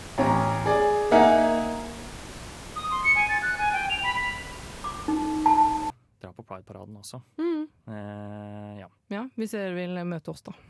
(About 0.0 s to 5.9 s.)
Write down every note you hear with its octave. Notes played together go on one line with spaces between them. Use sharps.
A1 C#4 A#5
G#4 D5
A#3 D#4 E5 F#5 G#5 A#5
D#6
C6
C#7
G#5
A6
F#6
G#5
G5
F7
B5
D6
D#4
A5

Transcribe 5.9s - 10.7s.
dra på Pride-paraden også. Eh, ja. Ja, Hvis dere vil møte oss, da,